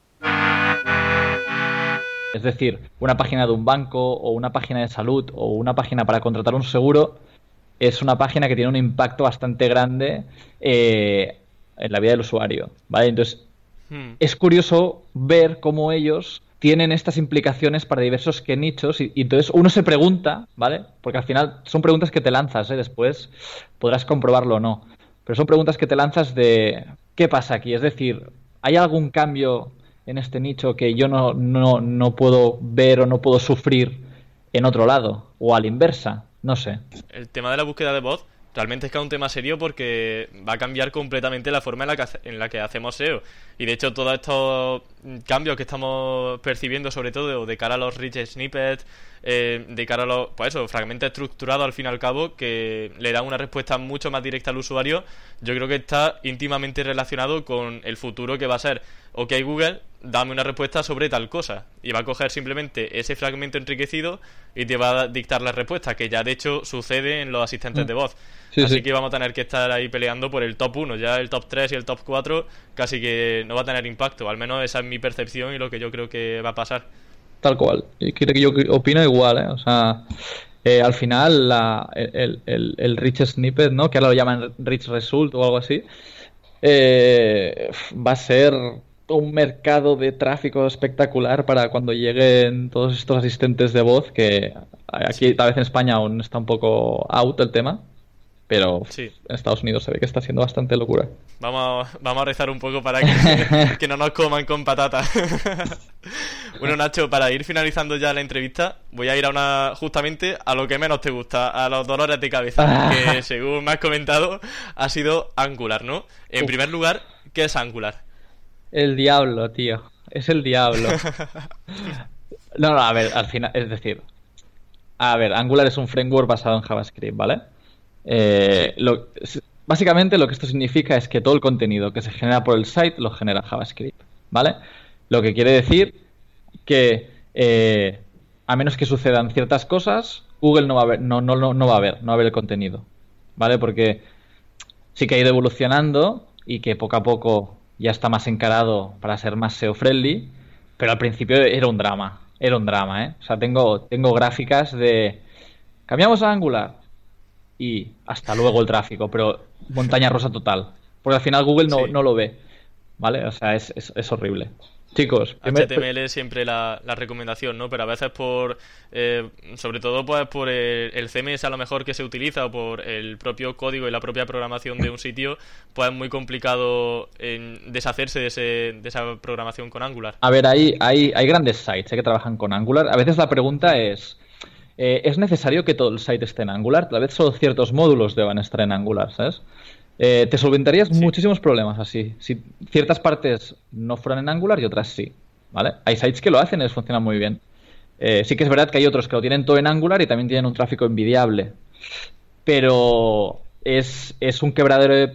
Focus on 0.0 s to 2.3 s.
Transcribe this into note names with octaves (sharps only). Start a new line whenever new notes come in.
G2 D#3 G#3 B3 D4 A#4
B4
F2 C3 E3 G#3 B4
C3 E3 A3 C#4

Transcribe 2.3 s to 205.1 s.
Es decir, una página de un banco o una página de salud o una página para contratar un seguro es una página que tiene un impacto bastante grande eh, en la vida del usuario. ¿vale? Entonces, hmm. es curioso ver cómo ellos tienen estas implicaciones para diversos que nichos y, entonces uno se pregunta, ¿vale? Porque al final son preguntas que te lanzas, ¿eh? después podrás comprobarlo o no, pero son preguntas que te lanzas de ¿qué pasa aquí? Es decir, ¿hay algún cambio en este nicho que yo no, no, no puedo ver o no puedo sufrir en otro lado? O a la inversa, no sé. El tema de la búsqueda de voz realmente es que es un tema serio porque va a cambiar completamente la forma en la que, en la que hacemos SEO. Y de hecho, todos estos cambios que estamos percibiendo, sobre todo de cara a los rich snippets, eh, de cara a los pues eso, fragmentos estructurados al fin y al cabo, que le dan una respuesta mucho más directa al usuario, yo creo que está íntimamente relacionado con el futuro que va a ser, ok Google, dame una respuesta sobre tal cosa. Y va a coger simplemente ese fragmento enriquecido y te va a dictar la respuesta, que ya de hecho sucede en los asistentes de voz. Así que vamos a tener que estar ahí peleando por el top 1. Ya el top 3 y el top 4 casi que no va a tener impacto. Al menos esa es mi percepción y lo que yo creo que va a pasar. Tal cual. Y que yo opino igual, ¿eh? O sea, eh, al final la, el, el, rich snippet, ¿no? Que ahora lo llaman rich result o algo así, eh, va a ser un mercado de tráfico espectacular para cuando lleguen todos estos asistentes de voz que aquí tal vez en España aún está un poco out el tema pero en Estados Unidos se ve que está siendo bastante locura. Vamos, vamos a rezar un poco para que, no nos coman con patata. bueno, Nacho, para ir finalizando ya la entrevista, voy a ir a una justamente a lo que menos te gusta, a los dolores de cabeza, que según me has comentado ha sido Angular, ¿no? En primer lugar, ¿qué es Angular? El diablo, tío. Es el diablo. no, no, a ver, al final, es decir, a ver, Angular es un framework basado en JavaScript, ¿vale? Eh, básicamente lo que esto significa es que todo el contenido que se genera por el site lo genera JavaScript, ¿vale? Lo que quiere decir que eh, a menos que sucedan ciertas cosas, Google no va a ver, no, no, no, va a ver, no va a ver el contenido, ¿vale? Porque sí que ha ido evolucionando y que poco a poco ya está más encarado para ser más SEO friendly, pero al principio era un drama, era un drama, ¿eh? O sea, tengo, tengo gráficas de cambiamos a Angular, y hasta luego el tráfico, pero montaña rosa total. Porque al final Google no, no lo ve, ¿vale? O sea, es, es, horrible. Chicos, HTML es siempre la, recomendación, ¿no? Pero a veces por, eh, sobre todo pues por el, CMS a lo mejor que se utiliza o por el propio código y la propia programación de un sitio, pues es muy complicado deshacerse de, ese, de esa programación con Angular. A ver, hay, hay, hay grandes sites ¿eh? que trabajan con Angular. A veces la pregunta es, eh, ¿Es necesario que todo el site esté en Angular? Tal vez solo ciertos módulos deban estar en Angular, ¿sabes? Eh, te solventarías muchísimos problemas así. Si ciertas partes no fueran en Angular y otras sí, ¿vale? Hay sites que lo hacen y les funciona muy bien. Eh, sí que es verdad que hay otros que lo tienen todo en Angular y también tienen un tráfico envidiable. Pero es, un quebradero